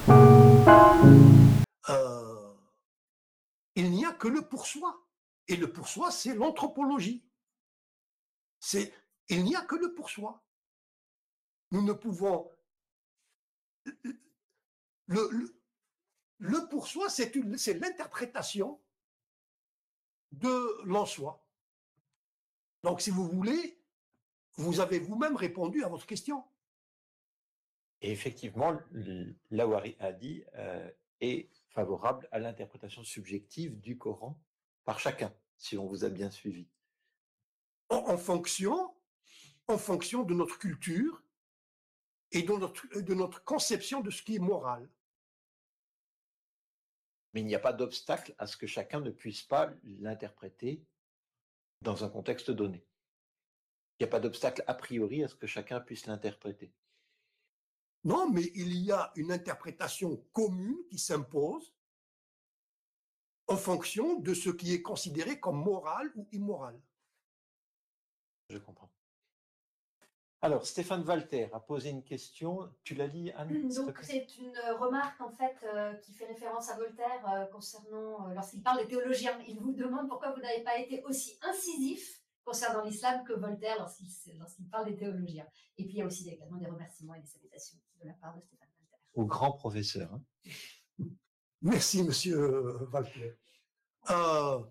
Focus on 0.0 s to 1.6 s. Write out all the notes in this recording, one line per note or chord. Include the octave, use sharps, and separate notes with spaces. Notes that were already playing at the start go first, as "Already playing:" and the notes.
A2 C3 A#3 G#4 F#5 D6
E4 F4 D#5 G#5 C6 F#6
A2 C#3 E3 G3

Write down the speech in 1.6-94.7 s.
euh, il n'y a que le pour soi. Et le pour soi, c'est l'anthropologie. C'est, il n'y a que le pour soi. Nous ne pouvons, le, le pour soi, c'est l'interprétation de l'en soi. Donc, si vous voulez, vous avez vous-même répondu à votre question. Et effectivement, Lawari Hadi euh, est favorable à l'interprétation subjective du Coran par chacun, si on vous a bien suivi. En, fonction, en fonction de notre culture et de notre conception de ce qui est moral mais il n'y a pas d'obstacle à ce que chacun ne puisse pas l'interpréter dans un contexte donné. Il n'y a pas d'obstacle a priori à ce que chacun puisse l'interpréter. Non, mais il y a une interprétation commune qui s'impose en fonction de ce qui est considéré comme moral ou immoral. Je comprends. Alors, Stéphane Walter a posé une question. Tu la lis, Anne Donc, c'est une remarque, en fait, euh, qui fait référence à Voltaire euh, concernant, euh, lorsqu'il parle des théologiens. Il vous demande pourquoi vous n'avez pas été aussi incisif concernant l'islam que Voltaire lorsqu'il parle des théologiens. Et puis, il y a aussi également des remerciements et des salutations de la part de Stéphane Walter. Au grand professeur. Hein. Merci, monsieur Walter.